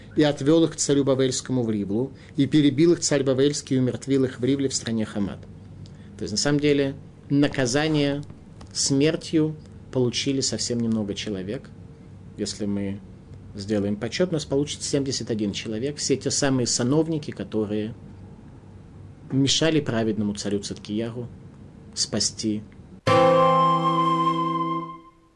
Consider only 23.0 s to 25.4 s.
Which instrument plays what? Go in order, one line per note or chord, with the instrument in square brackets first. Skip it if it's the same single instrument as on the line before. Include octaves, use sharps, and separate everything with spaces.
[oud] E3 C4 [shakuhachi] C6